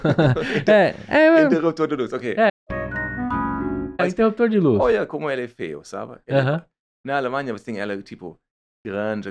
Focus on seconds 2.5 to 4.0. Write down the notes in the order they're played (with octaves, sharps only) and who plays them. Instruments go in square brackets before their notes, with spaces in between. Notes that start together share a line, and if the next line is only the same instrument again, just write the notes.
[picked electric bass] B1 G2 [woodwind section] F4 C#5 D#5
[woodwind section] G#3 D#4 [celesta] F#6 A#6
[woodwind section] B3
[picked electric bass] F#1 C2 F3 [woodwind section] A3 C#4 [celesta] B5 D#6 F#6
[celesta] D4 F#4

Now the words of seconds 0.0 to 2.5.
É, é, é, Interruptor de luz, ok. é,